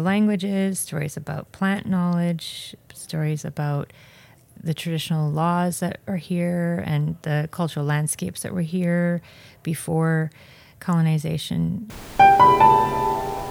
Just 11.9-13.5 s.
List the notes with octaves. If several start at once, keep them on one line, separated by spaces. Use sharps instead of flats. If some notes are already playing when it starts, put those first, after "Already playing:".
G5
B5
A5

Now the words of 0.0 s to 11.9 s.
languages, stories about plant knowledge, stories about the traditional laws that are here and the cultural landscapes that were here before colonization.